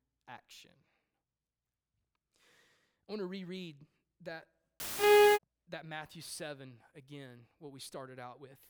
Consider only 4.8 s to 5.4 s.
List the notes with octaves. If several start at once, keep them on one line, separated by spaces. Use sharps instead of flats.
G#4